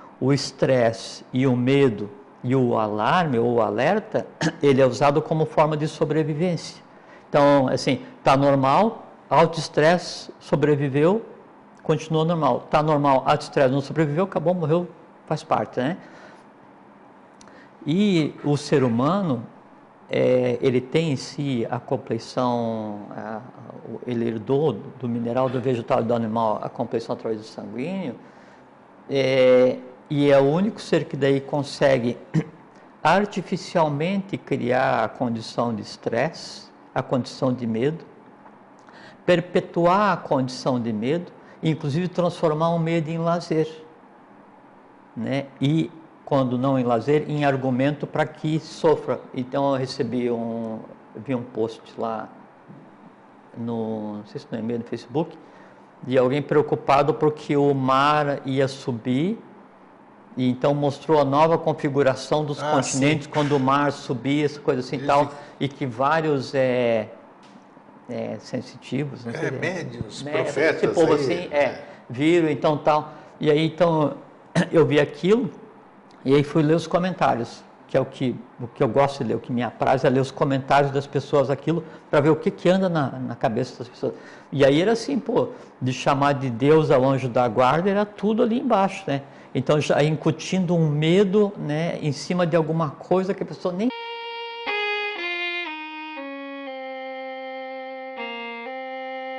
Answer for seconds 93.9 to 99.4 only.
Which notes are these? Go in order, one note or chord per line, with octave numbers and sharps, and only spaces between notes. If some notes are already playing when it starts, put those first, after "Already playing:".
Already playing: A#4
G#4
F4
D#4
C#4
C4
A#3
C4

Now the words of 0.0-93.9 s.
o estresse e o medo e o alarme ou o alerta, ele é usado como forma de sobrevivência. Então, assim, tá normal, alto estresse, sobreviveu, continua normal. Tá normal, alto estresse, não sobreviveu, acabou, morreu, faz parte, né? E o ser humano, é, ele tem em si a compleição, ele herdou do mineral, do vegetal e do animal a compleição através do sanguíneo, é, e é o único ser que daí consegue artificialmente criar a condição de estresse, a condição de medo, perpetuar a condição de medo, inclusive transformar o medo em lazer, né? E quando não em lazer, em argumento para que sofra. Então eu recebi um, vi um post lá no, não sei se não é e-mail no Facebook, de alguém preocupado porque o mar ia subir e então mostrou a nova configuração dos ah, continentes sim. quando o mar subia, essa coisa assim e tal, e que vários é, é, sensitivos, não sei, é, médios, né, profetas, esse povo aí, assim, é, é, viram então tal, e aí então eu vi aquilo e aí fui ler os comentários que é o que, o que eu gosto de ler, o que me apraz é ler os comentários das pessoas aquilo, para ver o que, que anda na, na cabeça das pessoas. E aí era assim, pô, de chamar de Deus ao anjo da guarda, era tudo ali embaixo, né? Então já incutindo um medo, né, em cima de alguma coisa que a pessoa nem